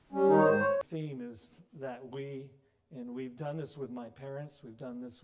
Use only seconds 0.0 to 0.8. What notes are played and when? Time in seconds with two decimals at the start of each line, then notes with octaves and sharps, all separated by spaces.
0.12 G3 C#4
0.28 D#3 D#4
0.38 C#5
0.44 G#2 C5
0.59 C#5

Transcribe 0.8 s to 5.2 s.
theme is that we, and we've done this with my parents, we've done this